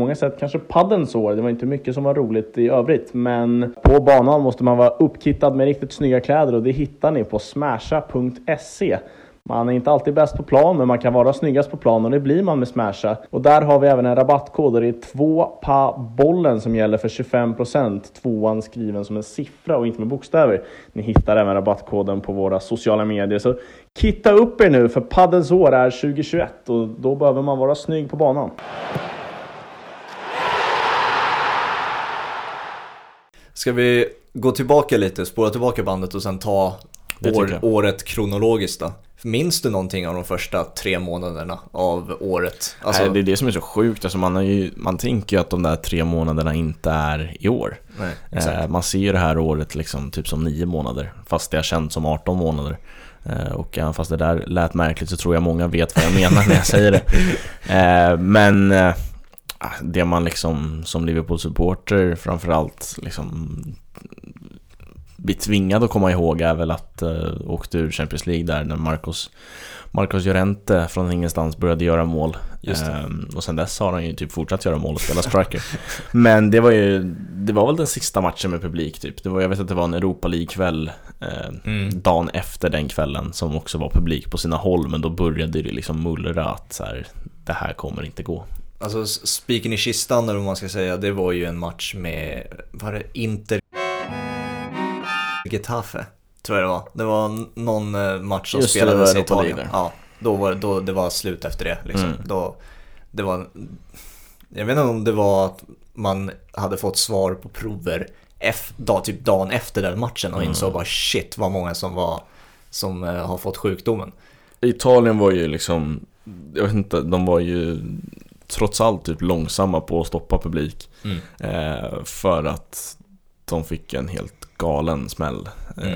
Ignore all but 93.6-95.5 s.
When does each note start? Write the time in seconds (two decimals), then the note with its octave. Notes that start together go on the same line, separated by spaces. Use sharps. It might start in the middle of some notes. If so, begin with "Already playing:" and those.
93.75 F#4 C5 C#5 E5 F#5
94.07 D#2 G#2 B3 G#5
94.73 F#3 G3 C4 D#4 F#4 A#5
95.04 G5 A5 D#6 F6 A6